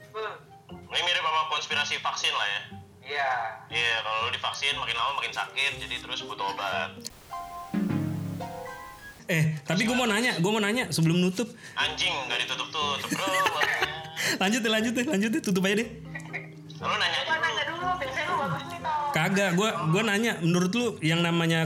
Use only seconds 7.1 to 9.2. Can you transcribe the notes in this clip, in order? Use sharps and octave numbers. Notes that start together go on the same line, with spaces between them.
F5 G5 C6
F3 F#3 G#3 D4 F4
G#2 D3 F3 A3 C#4 D#4
B4 C5 F5 F#5 G#5 A#5
G#5 B5 C6 G6 B6
G#6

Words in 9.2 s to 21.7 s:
Eh, tapi gue mau nanya, gue mau nanya sebelum nutup. Anjing nggak ditutup-tutup, bro. Lanjut deh, lanjut deh, lanjut deh, tutup aja deh. Lu nanya aja. nanya dulu biasanya lu bagus nih tau Kagak, gue gua nanya, menurut lu yang namanya